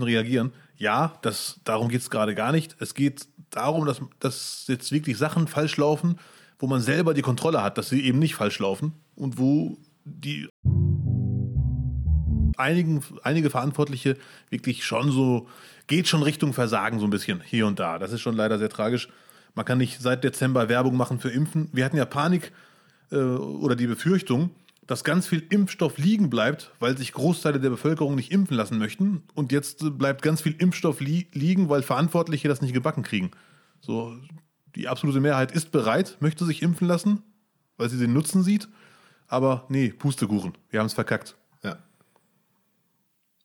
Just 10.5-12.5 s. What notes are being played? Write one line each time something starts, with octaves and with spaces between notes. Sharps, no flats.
F#2 B2 D3 F3
G2 B2
C#2 B2
D#2
A1 D2 A3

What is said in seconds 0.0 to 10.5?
reagieren. Ja, das, darum geht es gerade gar nicht. Es geht darum, dass, dass jetzt wirklich Sachen falsch laufen, wo man selber die Kontrolle hat, dass sie eben nicht falsch laufen und wo die